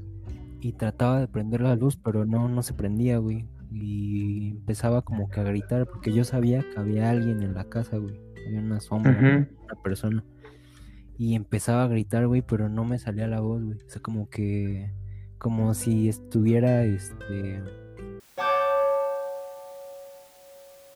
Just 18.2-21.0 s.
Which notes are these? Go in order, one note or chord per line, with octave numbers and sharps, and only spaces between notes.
C#5 F#5 A5 D6 G6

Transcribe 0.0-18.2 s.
y trataba de prender la luz, pero no, no se prendía, güey. Y empezaba como que a gritar porque yo sabía que había alguien en la casa, güey. Había una sombra, una persona. Y empezaba a gritar, güey, pero no me salía la voz, güey. O sea, como que, como si estuviera, este,